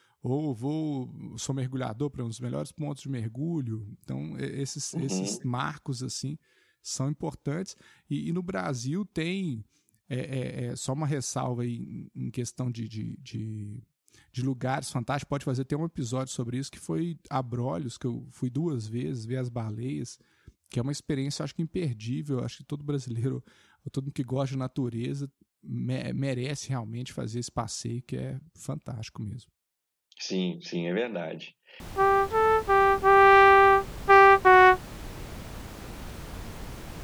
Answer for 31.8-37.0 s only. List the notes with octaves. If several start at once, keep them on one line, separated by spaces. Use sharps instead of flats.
G4
A4
G4
G4
G4
F#4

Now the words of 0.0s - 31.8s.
ou vou sou mergulhador para um dos melhores pontos de mergulho. Então esses, uhum. esses marcos assim são importantes e, e no Brasil tem é, é, é, só uma ressalva aí em questão de, de, de, de, lugares fantásticos. Pode fazer até um episódio sobre isso que foi Abrolhos, que eu fui duas vezes ver as baleias, que é uma experiência acho que imperdível. Acho que todo brasileiro, todo mundo que gosta de natureza merece realmente fazer esse passeio que é fantástico mesmo. Sim, sim, é verdade.